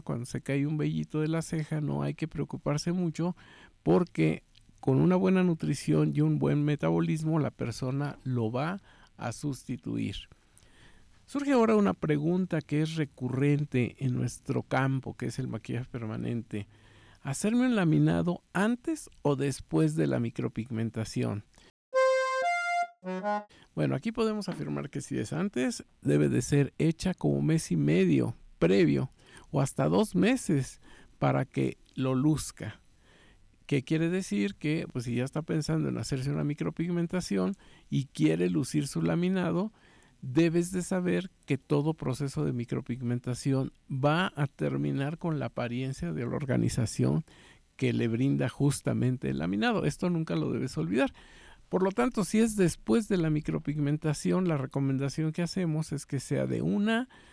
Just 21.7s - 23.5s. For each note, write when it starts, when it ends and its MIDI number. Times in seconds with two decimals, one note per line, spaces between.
21.94 22.41 72
22.43 22.82 77
23.05 23.18 54
23.22 23.37 56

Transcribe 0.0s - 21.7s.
cuando se cae un vellito de la ceja, no hay que preocuparse mucho porque con una buena nutrición y un buen metabolismo la persona lo va a sustituir. Surge ahora una pregunta que es recurrente en nuestro campo, que es el maquillaje permanente. ¿Hacerme un laminado antes o después de la micropigmentación?